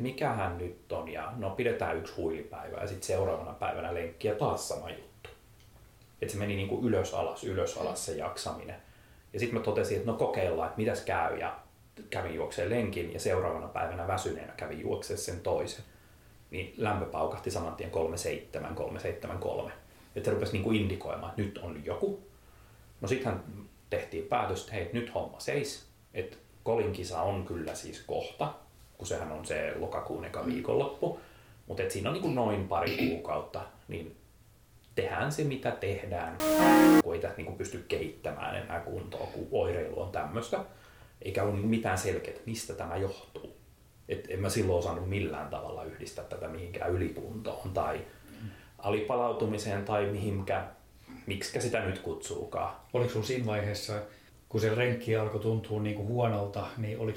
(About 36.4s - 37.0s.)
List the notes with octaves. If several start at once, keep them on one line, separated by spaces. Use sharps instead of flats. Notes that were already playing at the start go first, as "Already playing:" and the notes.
Already playing: D#4
F3 A#3 C#4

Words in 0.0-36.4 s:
että mikähän nyt on, ja no pidetään yksi huilipäivä, ja sitten seuraavana päivänä lenkki, ja taas sama juttu. Että se meni niinku ylös alas, ylös alas se jaksaminen. Ja sitten mä totesin, että no kokeillaan, että mitäs käy, ja kävin juokseen lenkin, ja seuraavana päivänä väsyneenä kävin juokseen sen toisen niin lämpö paukahti saman tien 37, 373. Että se rupesi niin kuin indikoimaan, että nyt on joku. No sittenhän tehtiin päätös, että hei, nyt homma seis. Että Kolin kisa on kyllä siis kohta, kun sehän on se lokakuun eka mm. viikonloppu. Mutta siinä on niin kuin noin pari kuukautta, niin tehdään se mitä tehdään,